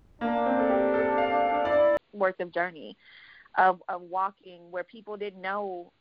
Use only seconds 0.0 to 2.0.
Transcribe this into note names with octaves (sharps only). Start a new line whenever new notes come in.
A#3 D4
C4
A4
G4
A4
F5
E4 D5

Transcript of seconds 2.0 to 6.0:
worth of journey of of walking where people didn't know,